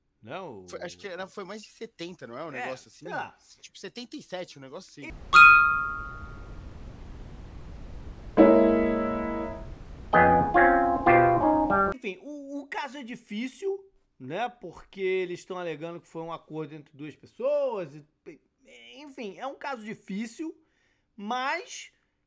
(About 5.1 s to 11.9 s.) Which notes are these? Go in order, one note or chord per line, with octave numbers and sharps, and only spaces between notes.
C#6 D#6 F6 D#7
G#3 A#3 E4 C#5
F2 B3 C#4 G#4 D#5 G5
C4 C#4 F4
B2 F4 G4 C5
C#4 D#4
G3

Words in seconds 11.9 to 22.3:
Enfim, o, o caso é difícil, né? Porque eles estão alegando que foi um acordo entre duas pessoas. Enfim, é um caso difícil, mas